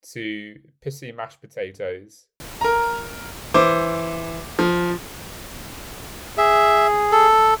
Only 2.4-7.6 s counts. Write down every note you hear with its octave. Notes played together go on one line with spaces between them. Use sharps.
A#4 A#5
E3 C5 D6
F3
G#4 E5
A4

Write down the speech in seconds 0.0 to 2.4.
to Pissy Mashed Potatoes.